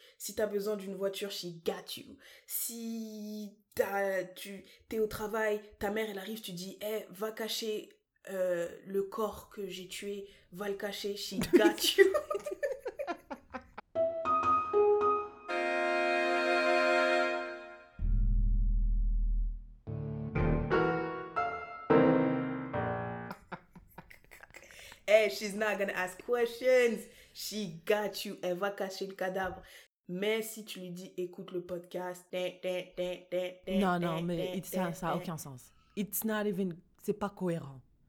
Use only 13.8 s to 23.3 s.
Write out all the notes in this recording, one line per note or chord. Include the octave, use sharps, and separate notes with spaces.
E5
D#6
D#6
G#4
D#6
A#3 C4 F4 A#4 C5 D#5
D#1 G#1
D2 A2
D#1 A#2 D#3 G4 A4 C5
E3 F#4 A#4 F6
F5 E6
C2 D#3 E3 A#3 C4 E6
A#1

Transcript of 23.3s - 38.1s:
Eh, she's not gonna ask questions. She got you. Elle va cacher le cadavre. Mais si tu lui dis, écoute le podcast. Non, non, mais ça tin, ça a tin. aucun sens. It's not even. C'est pas cohérent.